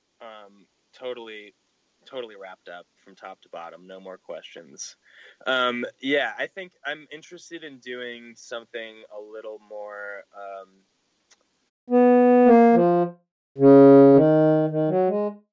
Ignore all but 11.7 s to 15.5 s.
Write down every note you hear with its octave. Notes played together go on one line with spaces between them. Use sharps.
B3
A#3
F3
C#3
D#3
D#3
F#3
G#3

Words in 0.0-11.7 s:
Um, totally, totally wrapped up from top to bottom. No more questions. Um, yeah, I think I'm interested in doing something a little more um,